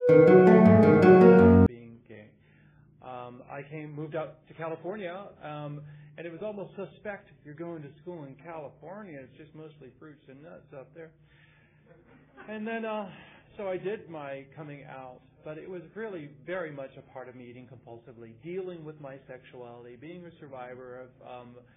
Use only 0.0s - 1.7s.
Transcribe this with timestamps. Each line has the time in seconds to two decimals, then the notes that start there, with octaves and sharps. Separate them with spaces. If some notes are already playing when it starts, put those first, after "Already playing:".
Already playing: B4
0.09 D#3
0.27 F#3
0.47 A3
0.65 G#2
0.83 D#3
1.02 F#3
1.21 A#3
1.39 F#2